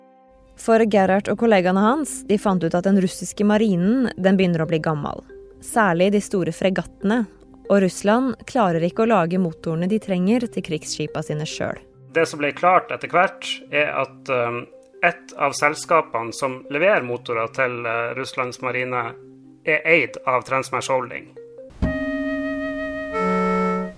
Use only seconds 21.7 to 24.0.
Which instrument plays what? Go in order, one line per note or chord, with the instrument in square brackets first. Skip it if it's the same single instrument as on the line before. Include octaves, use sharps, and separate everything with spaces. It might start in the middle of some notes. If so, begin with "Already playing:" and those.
[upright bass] C4 C#4 [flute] D#5
[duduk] F#3 [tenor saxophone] A4